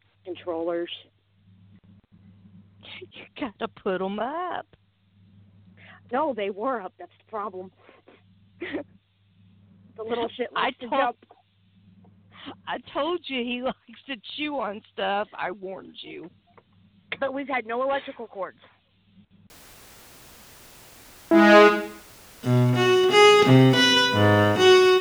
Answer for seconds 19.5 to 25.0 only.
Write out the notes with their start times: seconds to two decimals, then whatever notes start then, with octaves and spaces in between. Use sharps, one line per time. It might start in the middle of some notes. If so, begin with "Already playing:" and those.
21.31 G#3 E4
22.44 B2
22.76 F#4
23.12 G#4
23.45 C3
23.76 B4
24.13 G#2
24.58 F#4